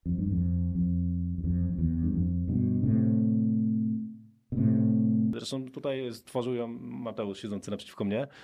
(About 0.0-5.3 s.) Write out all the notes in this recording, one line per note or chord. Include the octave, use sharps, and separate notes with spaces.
F2
G2
F2
F2
E2
F2
F2
E2
G2
F2
G2 B2
A2 C3
B2
A2 C3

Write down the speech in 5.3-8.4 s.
Zresztą tutaj stworzył ją Mateusz siedzący naprzeciwko mnie